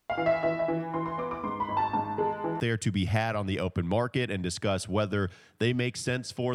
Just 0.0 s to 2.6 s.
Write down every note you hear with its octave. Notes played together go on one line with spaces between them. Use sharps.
F5
E3
E5
E3 E5
E5
E3
E3 C6
C6
B3 D6
D6
G#2 C6
B5
G#1
A5
G#2 A5
G#3
E3